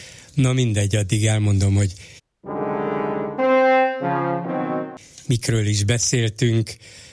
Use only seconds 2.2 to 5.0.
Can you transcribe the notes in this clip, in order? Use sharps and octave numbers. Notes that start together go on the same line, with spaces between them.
C2 F#2 D3 D#3 G3 G#3
C4 C5
C#3 F3
B2 D#3 F#3 C4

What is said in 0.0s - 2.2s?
Na mindegy, addig elmondom, hogy